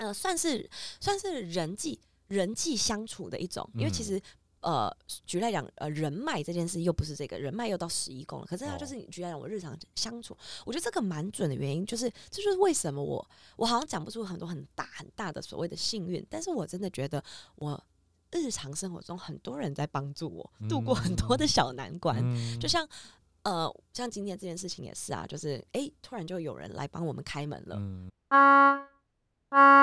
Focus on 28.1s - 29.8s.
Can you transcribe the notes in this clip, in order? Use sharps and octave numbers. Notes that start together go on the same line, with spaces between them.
C#4
C#4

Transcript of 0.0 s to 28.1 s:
呃，算是算是人际人际相处的一种，因为其嗯实。呃，举例来讲，呃，人脉这件事又不是这个人脉又到十一宫了，可是它哦。就是你举例来讲，我日常相处，我觉得这个蛮准的原因，就是这就是为什么我我好像讲不出很多很大很大的所谓的幸运，但是我真的觉得我日常生活中很多人在帮助我度过很多的小难关，嗯。就像呃，像今天这件事情也是啊，就是诶，突然就有人来帮我们开门了，嗯。